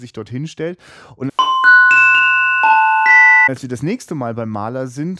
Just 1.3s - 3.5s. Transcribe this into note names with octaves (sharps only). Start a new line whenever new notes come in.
C6
F#6
E7
F7
A5
B6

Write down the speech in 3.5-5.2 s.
als wir das nächste Mal beim Maler sind